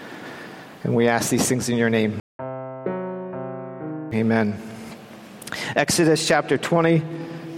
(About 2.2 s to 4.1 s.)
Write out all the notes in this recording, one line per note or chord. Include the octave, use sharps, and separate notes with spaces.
C3
F#3
C3
D#3